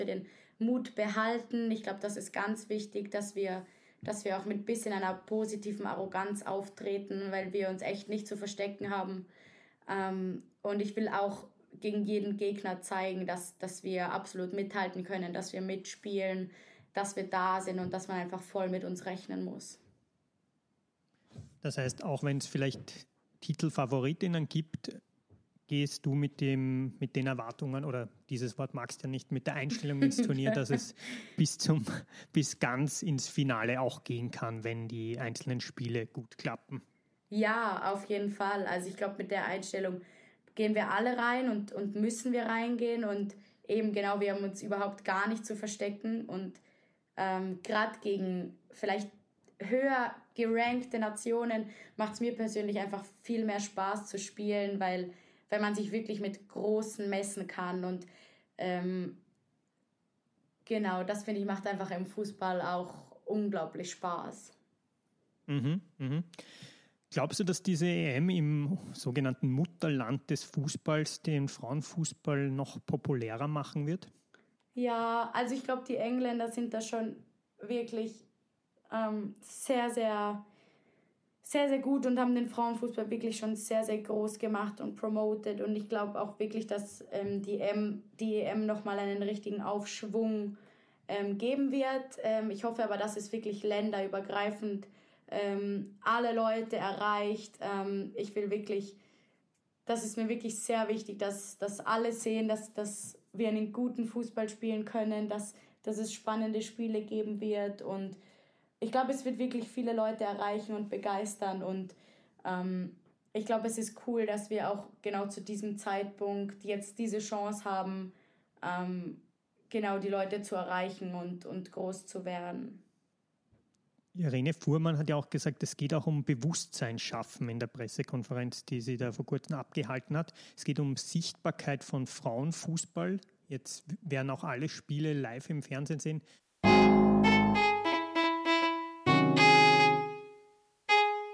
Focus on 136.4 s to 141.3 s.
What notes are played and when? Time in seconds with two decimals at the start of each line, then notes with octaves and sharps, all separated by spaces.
136.64 G#1 G#2 F#3 C4 F#4 G#4
137.24 A4
137.55 G#4
137.85 E4
138.16 E4
138.46 E4
139.06 C3 D#3 F#3 C#4 F#4
139.36 G#4
140.89 G#4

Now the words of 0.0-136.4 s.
wir den Mut behalten. Ich glaube, das ist ganz wichtig, dass wir, dass wir auch mit ein bisschen einer positiven Arroganz auftreten, weil wir uns echt nicht zu verstecken haben. Ähm, und ich will auch gegen jeden Gegner zeigen, dass, dass wir absolut mithalten können, dass wir mitspielen, dass wir da sind und dass man einfach voll mit uns rechnen muss. Das heißt, auch wenn es vielleicht Titelfavoritinnen gibt, gehst du mit, dem, mit den Erwartungen, oder dieses Wort magst du ja nicht, mit der Einstellung ins Turnier, dass es bis, zum, bis ganz ins Finale auch gehen kann, wenn die einzelnen Spiele gut klappen? Ja, auf jeden Fall. Also ich glaube, mit der Einstellung gehen wir alle rein und, und müssen wir reingehen und eben genau, wir haben uns überhaupt gar nicht zu verstecken und ähm, gerade gegen vielleicht höher gerankte Nationen macht es mir persönlich einfach viel mehr Spaß zu spielen, weil, weil man sich wirklich mit Großen messen kann und ähm, genau, das finde ich macht einfach im Fußball auch unglaublich Spaß. Mhm, mhm. Glaubst du, dass diese EM im sogenannten Mutterland des Fußballs den Frauenfußball noch populärer machen wird? Ja, also ich glaube, die Engländer sind da schon wirklich ähm, sehr, sehr, sehr, sehr gut und haben den Frauenfußball wirklich schon sehr, sehr groß gemacht und promoted. Und ich glaube auch wirklich, dass ähm, die, EM, die EM nochmal einen richtigen Aufschwung ähm, geben wird. Ähm, ich hoffe aber, dass es wirklich länderübergreifend ähm, alle Leute erreicht. Ähm, ich will wirklich, das ist mir wirklich sehr wichtig, dass, dass alle sehen, dass, dass wir einen guten Fußball spielen können, dass, dass es spannende Spiele geben wird. Und ich glaube, es wird wirklich viele Leute erreichen und begeistern. Und ähm, ich glaube, es ist cool, dass wir auch genau zu diesem Zeitpunkt jetzt diese Chance haben, ähm, genau die Leute zu erreichen und, und groß zu werden. Irene Fuhrmann hat ja auch gesagt, es geht auch um Bewusstsein schaffen in der Pressekonferenz, die sie da vor kurzem abgehalten hat. Es geht um Sichtbarkeit von Frauenfußball. Jetzt werden auch alle Spiele live im Fernsehen sehen.